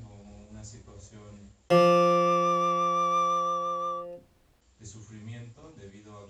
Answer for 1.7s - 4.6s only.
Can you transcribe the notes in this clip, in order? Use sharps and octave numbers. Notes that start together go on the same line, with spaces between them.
F3 D6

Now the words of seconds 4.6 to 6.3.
de sufrimiento debido a